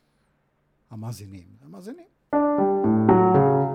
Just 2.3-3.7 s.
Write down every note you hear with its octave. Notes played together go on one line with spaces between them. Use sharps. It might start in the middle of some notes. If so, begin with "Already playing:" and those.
D4
G3
A2
F#3
C#3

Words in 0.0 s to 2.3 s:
המאזינים, המאזינים.